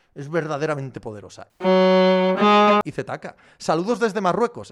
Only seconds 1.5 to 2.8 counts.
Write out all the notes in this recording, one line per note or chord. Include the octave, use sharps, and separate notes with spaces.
F#3
G#3